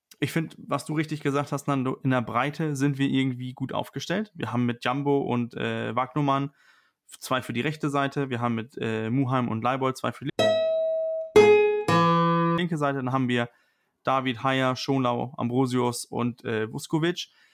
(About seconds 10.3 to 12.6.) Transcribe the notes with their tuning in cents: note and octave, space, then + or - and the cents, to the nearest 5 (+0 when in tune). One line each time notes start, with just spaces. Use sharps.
E5 -40
G#4 +15
E3 +35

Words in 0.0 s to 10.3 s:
ich finde, was du richtig gesagt hast, Nando, in der Breite sind wir irgendwie gut aufgestellt. Wir haben mit Jumbo und äh, Wagnumann zwei für die rechte Seite, wir haben mit äh, Muheim und Leibold zwei für die